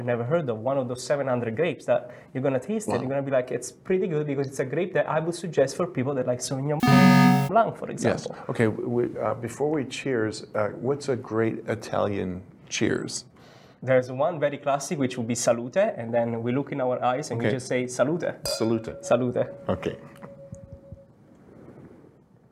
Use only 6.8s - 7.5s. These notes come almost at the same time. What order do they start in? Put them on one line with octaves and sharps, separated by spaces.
B3 C#3 F#3